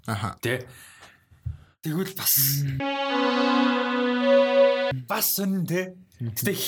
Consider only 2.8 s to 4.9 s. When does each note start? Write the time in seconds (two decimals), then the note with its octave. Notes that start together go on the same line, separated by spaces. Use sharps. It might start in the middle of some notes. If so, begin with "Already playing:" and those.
Already playing: C#4
3.09 B3 C5
3.66 B3
4.20 B3 C#5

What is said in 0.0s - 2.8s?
Аха. Тэ. Тэгвэл бас